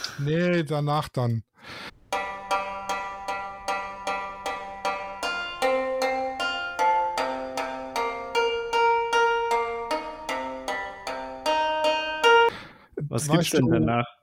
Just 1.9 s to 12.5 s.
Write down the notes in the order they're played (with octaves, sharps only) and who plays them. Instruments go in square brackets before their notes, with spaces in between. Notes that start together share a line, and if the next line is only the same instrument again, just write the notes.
[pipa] G3
G3
G3
G3
G3
G3
G3
G3
F4
C4
C4
F4
F3
C3
C3
A#3
A#4
A#4
A#4
A#3
D#4
C3
G3
C3
D#4
D#4
A#4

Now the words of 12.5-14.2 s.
Was weißt gibt's denn du, danach?